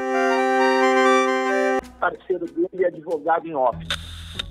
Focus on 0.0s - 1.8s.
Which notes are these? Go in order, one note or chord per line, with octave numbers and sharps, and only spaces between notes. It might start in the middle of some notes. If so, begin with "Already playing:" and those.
Already playing: C4 G4
F5
A#5
G5
A#5
C6
C6
D6
C6
C5
D5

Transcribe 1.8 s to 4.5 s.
parceiro dele e advogado em off.